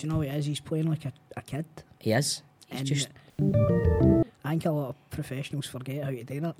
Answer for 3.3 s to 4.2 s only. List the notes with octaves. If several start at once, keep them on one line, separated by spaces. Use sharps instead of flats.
D3 G3
A2 D5
F3 A#4
E2 A4
C3 G3 E4